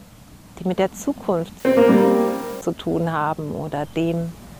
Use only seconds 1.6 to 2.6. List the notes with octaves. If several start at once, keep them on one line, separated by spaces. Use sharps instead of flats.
C4
A#3
G3